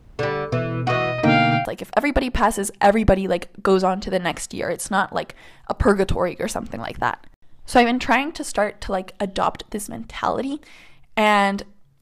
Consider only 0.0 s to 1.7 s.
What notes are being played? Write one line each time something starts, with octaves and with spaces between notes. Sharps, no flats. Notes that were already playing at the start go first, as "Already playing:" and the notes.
D3 G3
B2 E3
E3 F#4 D#5
B2 D3 A#3 D#4 F5 G5